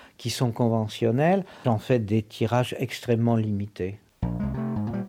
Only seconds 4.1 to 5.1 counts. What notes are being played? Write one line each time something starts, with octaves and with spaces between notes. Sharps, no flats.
A#1
C2 G#3
C3 A3
G#2
A#2 G3